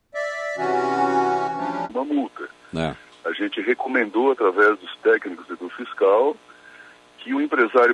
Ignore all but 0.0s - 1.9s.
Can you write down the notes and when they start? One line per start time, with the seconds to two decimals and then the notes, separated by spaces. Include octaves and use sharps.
0.14 D5 E5
0.58 C3 E3 C#4 F#4
1.57 F3 G3 A3 C#4 D4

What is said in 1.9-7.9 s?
foi uma multa. É. A gente recomendou, através dos técnicos do fiscal, que o empresário